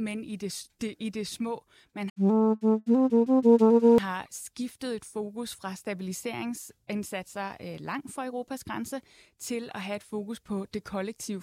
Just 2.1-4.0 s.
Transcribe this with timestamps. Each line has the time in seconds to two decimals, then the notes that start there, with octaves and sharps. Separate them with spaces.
2.18 G3
2.29 A3
2.62 A3
2.87 A#3
2.95 C4
3.11 A#3
3.27 C4
3.44 A#3
3.60 A3
3.71 A#3
3.81 A#3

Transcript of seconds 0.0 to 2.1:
men i det, det, i det små. Man